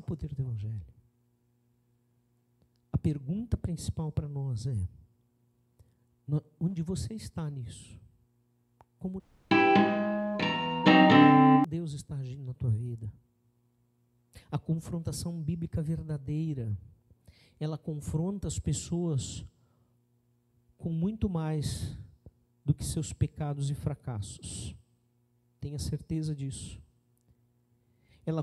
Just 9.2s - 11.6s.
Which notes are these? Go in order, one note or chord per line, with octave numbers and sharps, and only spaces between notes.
E4 G4 G5
G#3
E2 A#5
F#3 C4 D#4 A#5
D3 C4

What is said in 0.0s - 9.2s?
o poder do Evangelho. A pergunta principal para nós é: onde você está nisso? Como